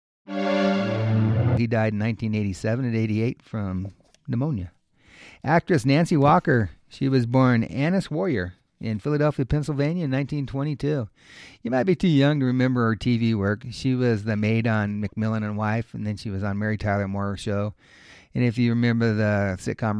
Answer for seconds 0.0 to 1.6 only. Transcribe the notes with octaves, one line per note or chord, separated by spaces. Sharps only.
G3 D4 C#5 F5
A2
F#2 B2 F3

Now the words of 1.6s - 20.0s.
he died in 1987 at 88 from pneumonia. Actress Nancy Walker, she was born Anna Swoyer in Philadelphia, Pennsylvania in 1922. You might be too young to remember her TV work. She was the maid on McMillan and Wife, and then she was on Mary Tyler Moore Show. And if you remember the sitcom